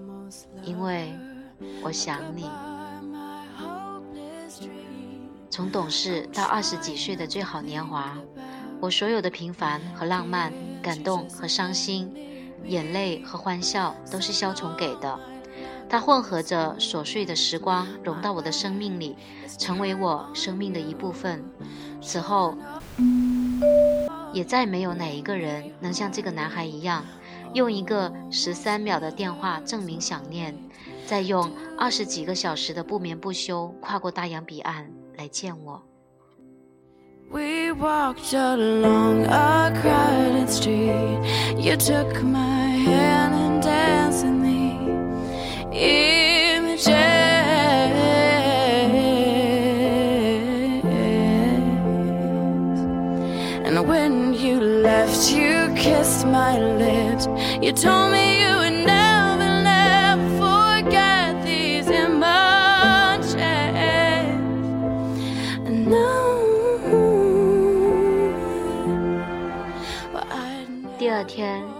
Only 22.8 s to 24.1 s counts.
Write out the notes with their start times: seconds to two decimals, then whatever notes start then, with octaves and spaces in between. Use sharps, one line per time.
22.98 B3
23.62 D5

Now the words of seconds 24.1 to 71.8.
也再没有哪一个人能像这个男孩一样，用一个十三秒的电话证明想念。再用二十几个小时的不眠不休跨过大洋彼岸来见我。We walked along a crowded street. You took my hand and danced in the images. And when you left, you kissed my lips. You told me you would never. forget these emotions. No. 第二天，